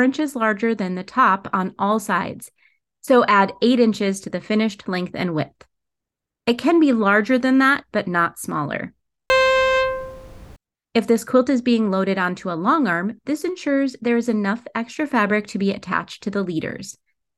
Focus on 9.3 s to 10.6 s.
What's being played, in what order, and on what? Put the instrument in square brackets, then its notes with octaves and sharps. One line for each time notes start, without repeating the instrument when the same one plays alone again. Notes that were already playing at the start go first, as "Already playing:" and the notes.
Already playing: [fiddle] C5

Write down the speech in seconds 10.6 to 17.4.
If this quilt is being loaded onto a long arm, this ensures there is enough extra fabric to be attached to the leaders.